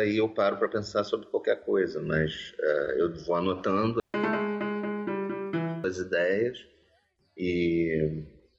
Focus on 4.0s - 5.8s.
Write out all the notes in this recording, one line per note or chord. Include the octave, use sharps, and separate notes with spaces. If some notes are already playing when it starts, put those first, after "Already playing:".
G#3
A3
G#3
G#3
G#3
G3
G3
E3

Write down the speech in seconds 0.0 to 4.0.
aí eu paro para pensar sobre qualquer coisa, mas é, eu vou anotando